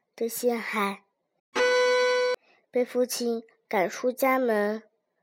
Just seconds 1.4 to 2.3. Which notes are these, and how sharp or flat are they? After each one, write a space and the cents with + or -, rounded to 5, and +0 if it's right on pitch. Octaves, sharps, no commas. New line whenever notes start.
B4 +15 C#6 +25